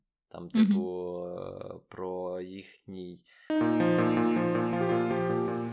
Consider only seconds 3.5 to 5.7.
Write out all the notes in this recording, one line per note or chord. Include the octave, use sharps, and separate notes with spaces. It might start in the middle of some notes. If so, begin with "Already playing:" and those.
Already playing: D#4
A#2
F3
A#2
A#2
F3
A#2
F3 F4
G4
A#2 F4
F3 G4
A#2
A#2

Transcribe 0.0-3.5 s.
Там, типу, е, про їхній